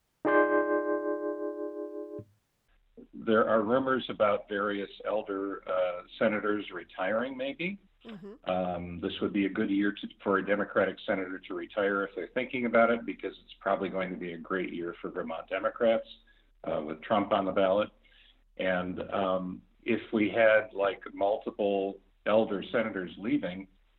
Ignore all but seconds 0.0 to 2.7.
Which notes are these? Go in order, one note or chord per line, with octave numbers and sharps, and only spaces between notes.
D#4 F4 G#4 D5 C6 G6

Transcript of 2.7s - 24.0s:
there are rumors about various elder uh, senators retiring, maybe. Mm-hmm. Um, this would be a good year to, for a Democratic senator to retire if they're thinking about it, because it's probably going to be a great year for Vermont Democrats uh, with Trump on the ballot. And um, if we had like multiple elder senators leaving,